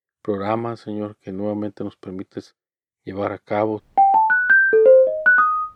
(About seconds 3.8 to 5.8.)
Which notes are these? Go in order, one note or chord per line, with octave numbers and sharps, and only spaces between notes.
G5
A5
F#6
G6
A4
C5
D#5
F#6
D#6